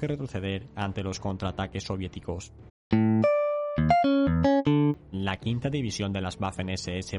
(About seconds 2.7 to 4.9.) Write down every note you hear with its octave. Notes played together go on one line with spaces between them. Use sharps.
A2
D5
D#2
F5
C#4
E2
C#4
D3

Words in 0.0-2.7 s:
que retroceder ante los contraataques soviéticos.